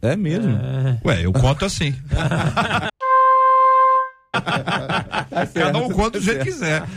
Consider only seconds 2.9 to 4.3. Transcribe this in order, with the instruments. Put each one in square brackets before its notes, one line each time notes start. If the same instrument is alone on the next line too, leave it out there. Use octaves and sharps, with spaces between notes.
[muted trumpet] C5